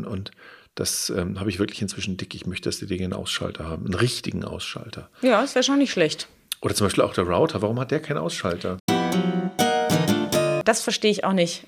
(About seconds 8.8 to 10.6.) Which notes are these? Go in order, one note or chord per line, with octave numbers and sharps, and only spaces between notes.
F2 B3 E4 G4 F#5
F3 F#3
A#3 A#4 D#5 F#5
D3 E3 D#4 A#4
A3 D4 F4
D3 F4 D#5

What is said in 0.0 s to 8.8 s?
Und das ähm, habe ich wirklich inzwischen dick. Ich möchte, dass die Dinge einen Ausschalter haben. Einen richtigen Ausschalter. Ja, das wäre schon nicht schlecht. Oder zum Beispiel auch der Router, warum hat der keinen Ausschalter?